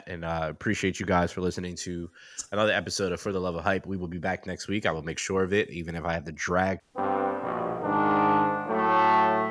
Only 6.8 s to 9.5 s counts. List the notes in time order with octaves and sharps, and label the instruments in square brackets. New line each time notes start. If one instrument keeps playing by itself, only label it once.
[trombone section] G2 B3 C4
A#1 B2
G#2 D#3 D4
A2 F#3 A3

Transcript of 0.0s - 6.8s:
and uh, appreciate you guys for listening to another episode of For the Love of Hype. We will be back next week. I will make sure of it, even if I have to drag